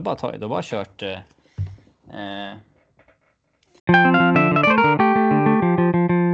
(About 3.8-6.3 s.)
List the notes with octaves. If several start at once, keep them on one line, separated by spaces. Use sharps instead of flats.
F3 G5
C4
F5
F3
D3 E5
D3 E5
D5
A3 C5
A#4
D3
A3 G4
A3
D3
A3
F3
F3
F3
F3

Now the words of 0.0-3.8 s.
bara, tagit, du har bara kört... Eh, eh...